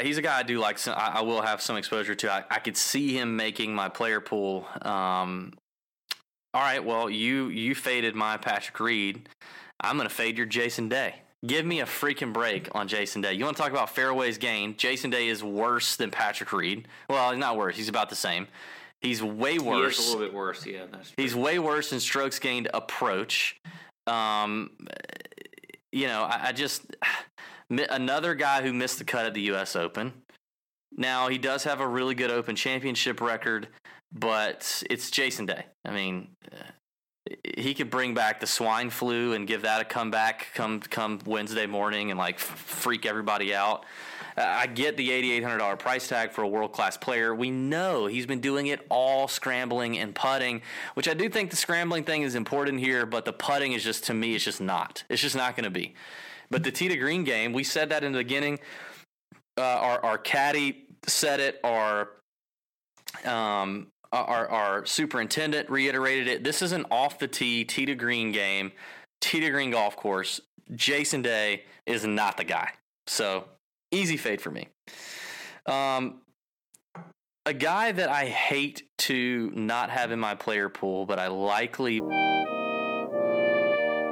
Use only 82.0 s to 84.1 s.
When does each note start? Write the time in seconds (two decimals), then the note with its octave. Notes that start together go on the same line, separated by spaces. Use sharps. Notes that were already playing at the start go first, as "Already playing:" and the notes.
Already playing: D#2 D#3 G3
82.10 G5
82.43 C2 C3 D#3 A#3 D#5
83.09 C2 A#2 F3 G#3 D5
83.75 D#2 D#3 A#3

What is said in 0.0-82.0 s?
He's a guy I do like. Some, I, I will have some exposure to. I, I could see him making my player pool. Um, all right. Well, you you faded my Patrick Reed. I'm going to fade your Jason Day. Give me a freaking break on Jason Day. You want to talk about fairways gained? Jason Day is worse than Patrick Reed. Well, he's not worse. He's about the same. He's way worse. He a little bit worse. Yeah, that's He's way worse in strokes gained approach. Um, you know, I, I just another guy who missed the cut at the U.S. Open. Now he does have a really good Open Championship record, but it's Jason Day. I mean, he could bring back the swine flu and give that a comeback come come Wednesday morning and like freak everybody out. I get the eighty-eight hundred dollar price tag for a world class player. We know he's been doing it all scrambling and putting, which I do think the scrambling thing is important here, but the putting is just to me, it's just not. It's just not going to be. But the to green game, we said that in the beginning. Uh, our our caddy said it. Our um, our, our superintendent reiterated it. This is an off the tee, tee to green game, tee to green golf course. Jason Day is not the guy. So easy fade for me. Um, a guy that I hate to not have in my player pool, but I likely